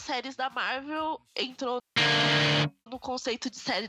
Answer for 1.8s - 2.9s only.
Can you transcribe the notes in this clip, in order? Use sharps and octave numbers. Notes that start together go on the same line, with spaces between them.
D2 A#3